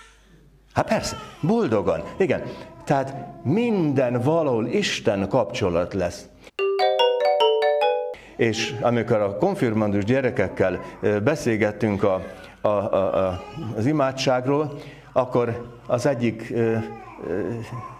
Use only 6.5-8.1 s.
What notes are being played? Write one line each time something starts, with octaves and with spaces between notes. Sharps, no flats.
G4
C5 D#5 F#5
B4 A#5
D5 F#5
A4 A#5
D5 F#5
B4 G#5